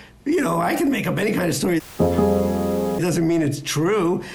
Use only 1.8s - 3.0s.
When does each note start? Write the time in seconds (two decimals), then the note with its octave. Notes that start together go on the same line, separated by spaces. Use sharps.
1.99 F2 G#4
2.18 G3 G#4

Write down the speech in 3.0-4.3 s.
It doesn't mean it's true.